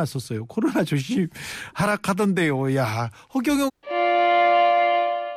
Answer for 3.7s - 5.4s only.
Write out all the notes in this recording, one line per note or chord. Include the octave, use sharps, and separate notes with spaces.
F4 D5